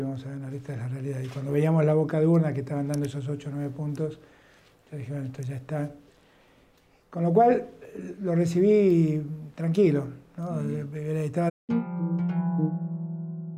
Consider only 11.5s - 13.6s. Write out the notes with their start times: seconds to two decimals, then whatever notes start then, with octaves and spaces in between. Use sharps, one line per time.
11.69 F3 G3 A#3
12.00 E3
12.19 F3
12.29 E3 F#3
12.58 D#3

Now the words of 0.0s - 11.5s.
íbamos a ganar, esta es la realidad. Y cuando veíamos la boca de urna que estaban dando esos 8 o 9 puntos, yo dije, bueno, esto ya está. Con lo cual lo recibí tranquilo, ¿no? estaba